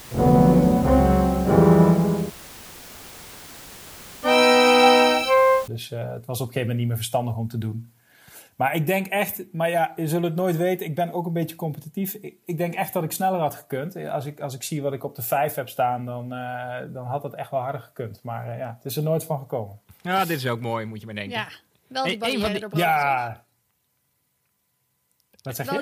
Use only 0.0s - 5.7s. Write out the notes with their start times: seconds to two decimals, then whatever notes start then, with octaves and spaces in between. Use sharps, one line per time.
0.14 F1 D2 F#3 B3
0.83 C#2 F#3 C4
1.46 F2 E3 G3 G#3
4.25 B3 D#4 B4 D#5 G5 E6
5.25 C5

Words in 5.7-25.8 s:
Dus het was op een gegeven moment niet meer verstandig om te doen. Maar ik denk echt, maar ja, je zult het nooit weten. Ik ben ook een beetje competitief. Ik, ik, denk echt dat ik sneller had gekund. Als ik, als ik zie wat ik op de vijf heb staan, dan, uh, dan had dat echt wel harder gekund. Maar uh, ja, het is er nooit van gekomen. Ja, dit is ook mooi, moet je maar denken. Ja, wel die barrière hey, doorbroken. Ja. Wat zeg wel je?